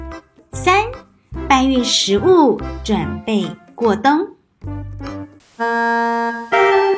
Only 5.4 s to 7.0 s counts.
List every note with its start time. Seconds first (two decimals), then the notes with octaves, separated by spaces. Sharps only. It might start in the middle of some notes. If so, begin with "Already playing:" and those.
5.60 A#3
6.52 G4 A#4 E5 F5
6.71 A5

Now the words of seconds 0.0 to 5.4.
三、搬运食物，准备过冬。